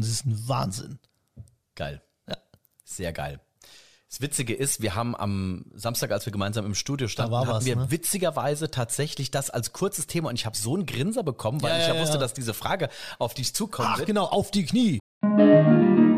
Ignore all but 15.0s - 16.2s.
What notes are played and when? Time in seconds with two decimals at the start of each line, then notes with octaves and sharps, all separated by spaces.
15.23 G#3
15.38 D4 G#4 D#5
15.53 D#3
15.67 A#3 F4
15.82 G3
15.97 A#3 D#4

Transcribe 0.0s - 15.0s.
Das ist ein Wahnsinn. Geil. Ja. Sehr geil. Das Witzige ist, wir haben am Samstag, als wir gemeinsam im Studio standen, hatten was, wir ne? witzigerweise tatsächlich das als kurzes Thema und ich habe so einen Grinser bekommen, weil Ja, ich ja, ja, wusste, dass diese Frage auf dich zukommen Ach genau, auf die Knie.